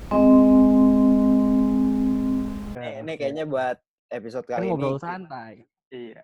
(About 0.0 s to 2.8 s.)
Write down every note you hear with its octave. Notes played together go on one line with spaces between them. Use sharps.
G#3 C4